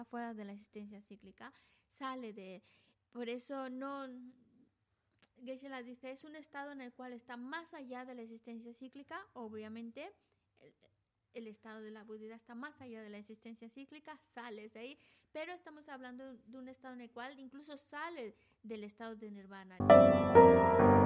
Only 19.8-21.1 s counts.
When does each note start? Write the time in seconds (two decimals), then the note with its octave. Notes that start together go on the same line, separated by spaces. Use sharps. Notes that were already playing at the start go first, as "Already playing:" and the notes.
Already playing: G1
19.90 F2 D5 E5
20.35 F2 A#4
20.79 G1